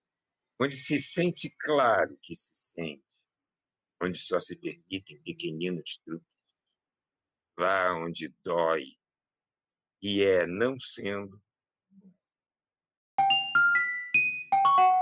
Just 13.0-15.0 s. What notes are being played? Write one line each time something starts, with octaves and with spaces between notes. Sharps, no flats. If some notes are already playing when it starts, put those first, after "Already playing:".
G5
F7
F6
B6
D#7
G5
C#6
F#5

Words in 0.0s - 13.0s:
onde se sente claro que se sente, onde só se permitem pequeninos truques, lá onde dói e é não sendo.